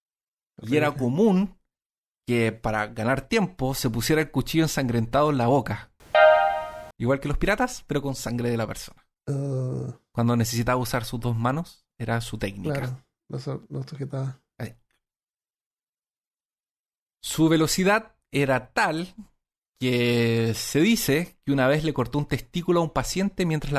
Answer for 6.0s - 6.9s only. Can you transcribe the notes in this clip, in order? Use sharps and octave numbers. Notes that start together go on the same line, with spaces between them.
D#5 F5 G5 A#5